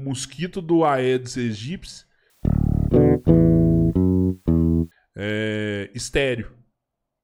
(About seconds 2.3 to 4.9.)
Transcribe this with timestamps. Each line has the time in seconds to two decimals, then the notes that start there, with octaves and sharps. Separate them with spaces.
2.45 D1
2.91 E2 B2 D3
3.27 A1 E2 E3
3.95 F#2
4.48 E2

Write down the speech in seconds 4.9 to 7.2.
é, estéreo.